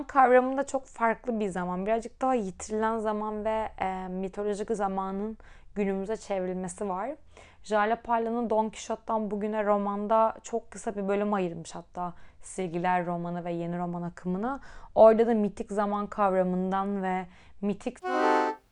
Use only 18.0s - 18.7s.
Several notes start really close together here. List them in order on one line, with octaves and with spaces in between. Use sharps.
F#4 C4 D#4 G4 A4